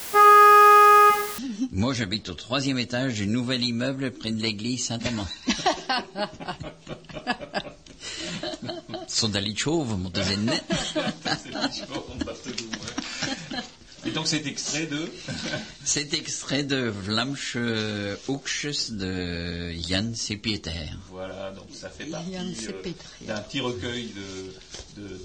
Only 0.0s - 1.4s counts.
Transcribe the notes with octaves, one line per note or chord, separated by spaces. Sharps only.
G#4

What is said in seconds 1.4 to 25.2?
Moi, j'habite au troisième étage du nouvel immeuble près de l'église Saint-Amand. Sono chauve, mon deuxième Et donc cet extrait de Cet extrait de Vlamsch Uxus de Jan Sepieter. Voilà, donc ça fait partie euh, d'un petit recueil de, de,